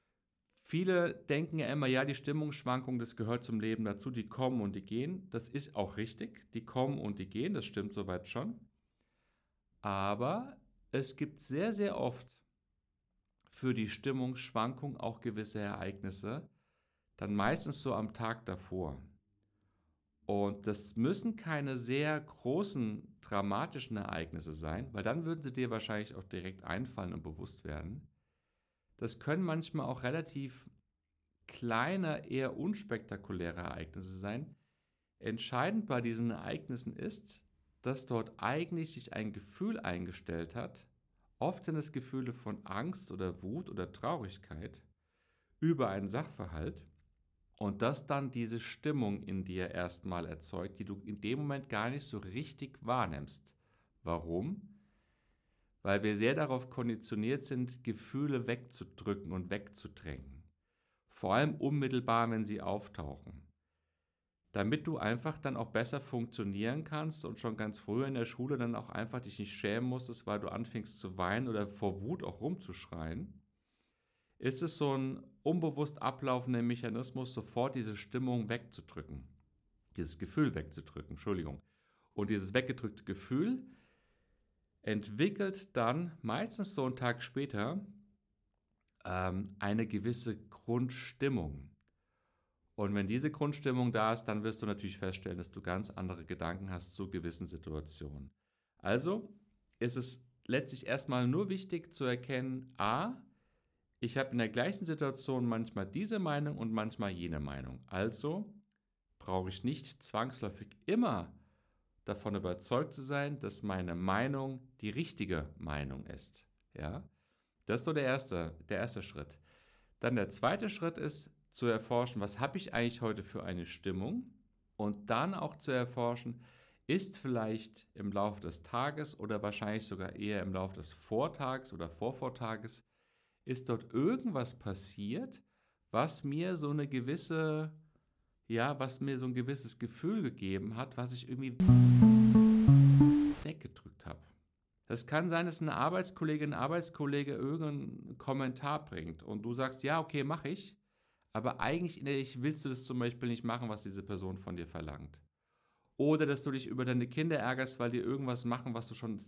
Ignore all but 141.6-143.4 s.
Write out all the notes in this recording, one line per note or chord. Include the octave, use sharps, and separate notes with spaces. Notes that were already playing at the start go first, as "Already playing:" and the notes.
Already playing: F#3
B2
A3
A3
C#3
D4